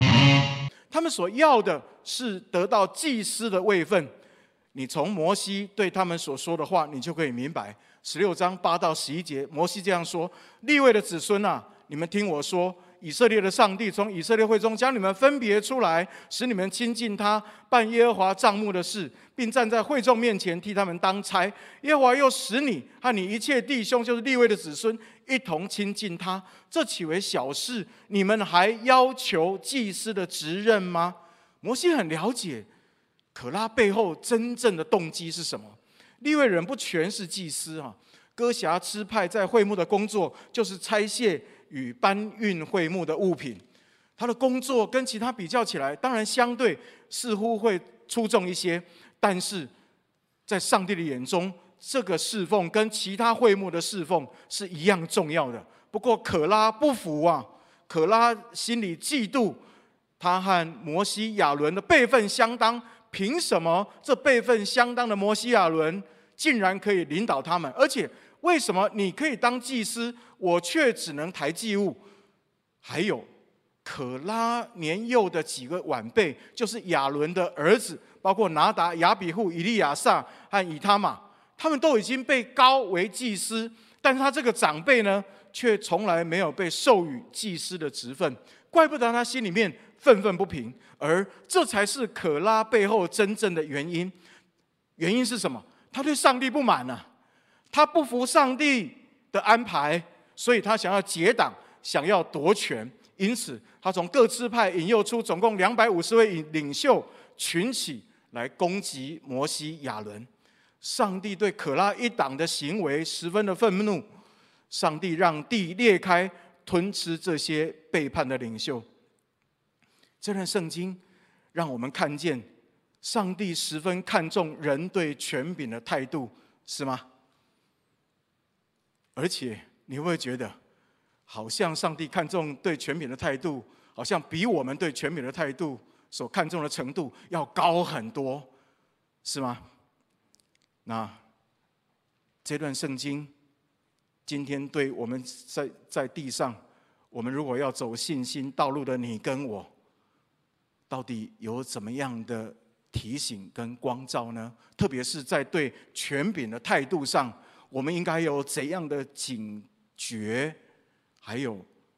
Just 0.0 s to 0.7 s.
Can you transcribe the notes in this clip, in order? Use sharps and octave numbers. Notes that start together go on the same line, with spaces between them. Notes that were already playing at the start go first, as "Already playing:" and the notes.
C3
F#2
A#2
C#3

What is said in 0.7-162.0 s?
他们所要的是得到祭司的位分。你从摩西对他们所说的话，你就可以明白。十六章八到十一节，摩西这样说：立位的子孙啊，你们听我说。以色列的上帝从以色列会中将你们分别出来，使你们亲近他，办耶和华帐幕的事，并站在会众面前替他们当差。耶和华又使你和你一切弟兄，就是立位的子孙，一同亲近他。这岂为小事？你们还要求祭司的职任吗？摩西很了解可拉背后真正的动机是什么。立位人不全是祭司啊，哥辖支派在会幕的工作就是拆卸。与搬运会幕的物品，他的工作跟其他比较起来，当然相对似乎会出众一些，但是在上帝的眼中，这个侍奉跟其他会幕的侍奉是一样重要的。不过可拉不服啊，可拉心里嫉妒，他和摩西、亚伦的辈分相当，凭什么这辈分相当的摩西亚伦竟然可以领导他们？而且为什么你可以当祭司，我却只能抬祭物？还有可拉年幼的几个晚辈，就是亚伦的儿子，包括拿达、亚比户、以利亚撒和以他玛，他们都已经被高为祭司，但是他这个长辈呢，却从来没有被授予祭司的职分，怪不得他心里面愤愤不平。而这才是可拉背后真正的原因。原因是什么？他对上帝不满啊，他不服上帝的安排，所以他想要结党，想要夺权。因此，他从各支派引诱出总共两百五十位领袖群起来攻击摩西、亚伦。上帝对可拉一党的行为十分的愤怒。上帝让地裂开，吞吃这些背叛的领袖。这段圣经让我们看见，上帝十分看重人对权柄的态度，是吗？而且你会不会觉得，好像上帝看重对权柄的态度，好像比我们对权柄的态度所看重的程度要高很多，是吗？那这段圣经。今天对我们在在地上，我们如果要走信心道路的你跟我，到底有怎么样的提醒跟光照呢？特别是在对权柄的态度上，我们应该有怎样的警觉，还有